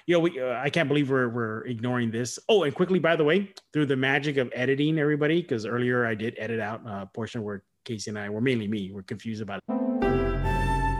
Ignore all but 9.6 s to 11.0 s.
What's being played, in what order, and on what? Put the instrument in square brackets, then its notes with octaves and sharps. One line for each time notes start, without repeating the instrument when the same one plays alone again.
[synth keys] A3 B3 C4
[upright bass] F1 C#3 [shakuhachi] E4 [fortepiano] G4
[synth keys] F#2 C3 [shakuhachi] A5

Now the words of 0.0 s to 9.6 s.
You know, we, uh, I can't believe we're, we're ignoring this. Oh, and quickly, by the way, through the magic of editing, everybody, because earlier I did edit out a portion where Casey and I were mainly me, were confused about